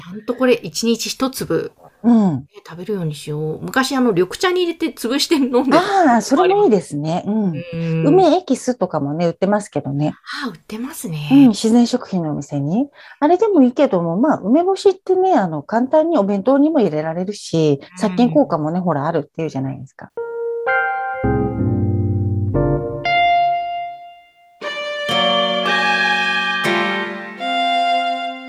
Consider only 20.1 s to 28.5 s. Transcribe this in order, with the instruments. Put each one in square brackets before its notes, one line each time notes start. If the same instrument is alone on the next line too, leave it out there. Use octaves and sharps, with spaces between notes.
[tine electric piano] A#4
C5 G5 F6 G6 C7
C2 A2 C4 G#4
G2 A#2 C4
G1 C#3 D4 F4 A#4 D5
[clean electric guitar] F5
[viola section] D5
[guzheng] F#3 A#3 [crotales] G7
[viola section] G#5 [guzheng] A#5 [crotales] D6 G6 A#6
[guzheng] G3 A3 E5 [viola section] F4
[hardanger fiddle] C4 F5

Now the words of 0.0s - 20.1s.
ちゃんとこれ一日一粒うん。食べるようにしよう。昔あの緑茶に入れて潰して飲んでた。ああ、それもいいですね。うん。うん梅エキスとかもね、売ってますけどね。ああ、売ってますね。うん、自然食品のお店に。あれでもいいけども、まあ、梅干しってね、あの、簡単にお弁当にも入れられるし、殺菌効果もね、ほら、あるっていうじゃないですか。